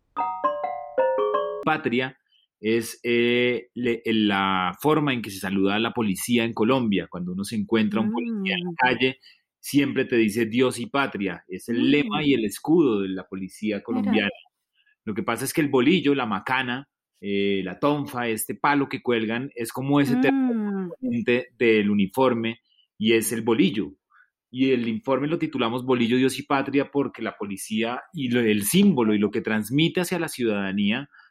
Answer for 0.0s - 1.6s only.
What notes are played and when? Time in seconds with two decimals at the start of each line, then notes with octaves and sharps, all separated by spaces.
0.17 F#5 A#5 D#6
0.44 D5 C6
0.64 F5 F#5
0.98 C5 D#5 A#5
1.18 G#4 C#6
1.34 D5 C6 C#6